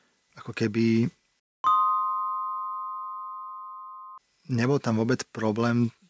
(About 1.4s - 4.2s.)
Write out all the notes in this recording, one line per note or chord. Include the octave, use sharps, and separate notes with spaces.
C6 D#6